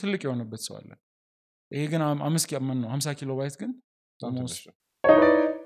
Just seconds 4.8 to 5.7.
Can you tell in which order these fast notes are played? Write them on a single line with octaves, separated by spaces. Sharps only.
C#5 D#4 E4 B4 D5